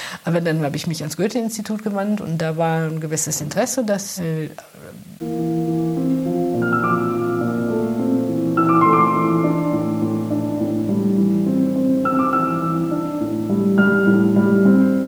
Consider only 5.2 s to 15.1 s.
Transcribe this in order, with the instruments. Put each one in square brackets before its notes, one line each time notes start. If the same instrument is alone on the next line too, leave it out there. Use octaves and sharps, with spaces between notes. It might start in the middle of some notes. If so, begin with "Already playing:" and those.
Already playing: [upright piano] E3 A#3
E3
E3
C4
F3
A#2
F6
E6
F3 D6
F3
A#2
A3
C4
E3
E3 E6
D6
A3 C6
D6
E3
D4
A2
A2
D4
A2
G3
E3
C4
C4
C4 E6
D6
E3 E6
E3
D4
A2
G3
G3 F6
A2
G3
C4